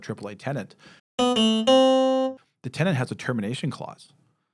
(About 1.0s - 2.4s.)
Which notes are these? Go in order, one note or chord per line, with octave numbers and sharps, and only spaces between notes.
B3
A3
C4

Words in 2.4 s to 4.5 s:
The tenant has a termination clause,